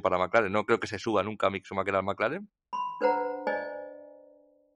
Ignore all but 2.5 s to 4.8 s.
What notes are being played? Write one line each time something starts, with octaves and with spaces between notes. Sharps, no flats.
B5 C6
D4 B4 C5 F#5 A#5
C5 D5 D#5 G#5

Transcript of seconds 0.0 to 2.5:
para McLaren. No creo que se suba nunca Mick Schumacher al McLaren,